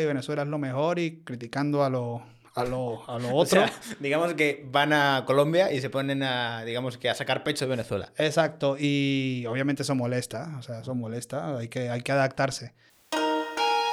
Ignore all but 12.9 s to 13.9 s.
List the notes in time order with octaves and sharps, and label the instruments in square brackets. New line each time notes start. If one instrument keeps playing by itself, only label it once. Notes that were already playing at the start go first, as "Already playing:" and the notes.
[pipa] D#4 A#4
[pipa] A#4 [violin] G#5 A#5